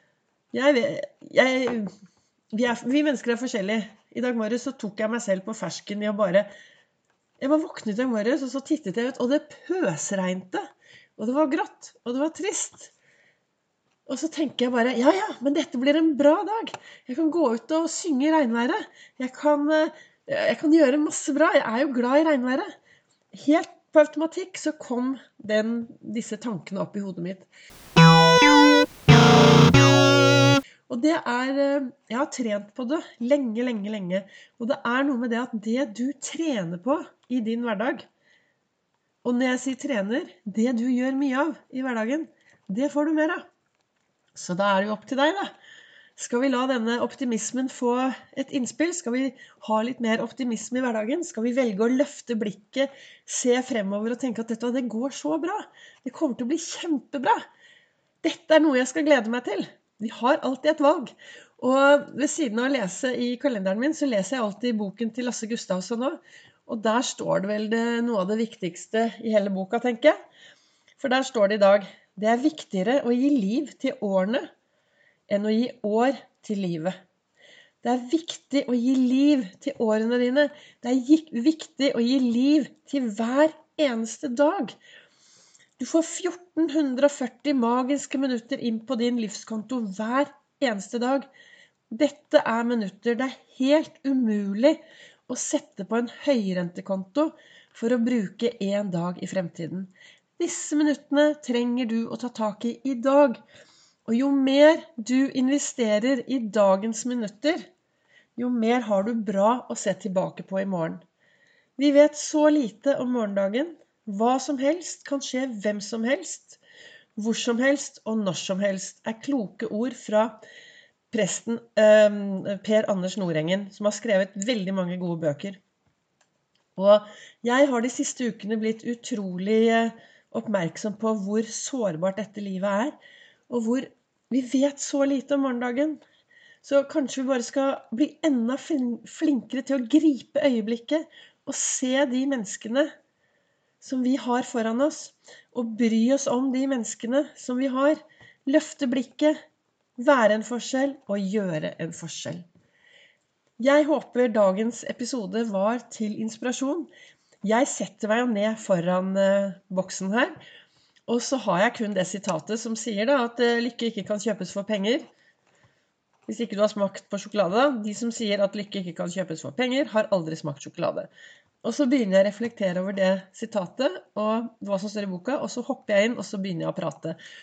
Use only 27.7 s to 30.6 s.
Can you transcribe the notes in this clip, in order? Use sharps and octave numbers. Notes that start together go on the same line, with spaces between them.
E3 B4
D4
F2 D3 A#3
B2 C#4